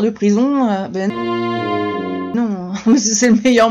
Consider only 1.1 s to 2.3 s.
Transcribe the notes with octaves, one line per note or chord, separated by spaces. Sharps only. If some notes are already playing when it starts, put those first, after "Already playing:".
Already playing: A#2 F4
G#2
F#2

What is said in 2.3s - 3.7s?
non, c'est le meilleur